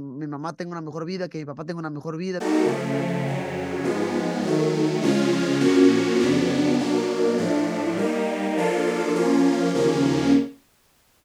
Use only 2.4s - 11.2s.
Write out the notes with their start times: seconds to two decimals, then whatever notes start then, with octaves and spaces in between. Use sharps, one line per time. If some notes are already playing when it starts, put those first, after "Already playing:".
Already playing: G3 A#3 D#4 F#4 A4
2.66 C#3 F3 A3
3.25 F2 C#3 F#3
3.84 G#2 F3 G#3 B3
4.43 D#3 F#3 A3
5.02 C#3 F3 G#3 C#4 F4
5.61 A#2 F3 A#3 C#4 F#4
6.20 F2 C#3 F#3 B3 D4
6.79 B2 F#3 A#3 D4
7.38 A2 F3 A3 D4
7.97 G3 A#3 D#4
8.56 F3 A#3 D4 F4 A4
9.15 F3 A#3 C#4 F4
9.74 D#2 C#3 F3 A#3 C#4